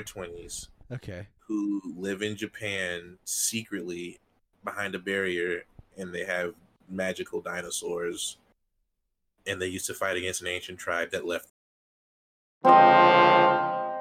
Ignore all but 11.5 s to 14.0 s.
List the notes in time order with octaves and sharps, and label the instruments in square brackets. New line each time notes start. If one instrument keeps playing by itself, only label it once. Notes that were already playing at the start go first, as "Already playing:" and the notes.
[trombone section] C#2 D3 F3 [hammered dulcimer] C4 D#5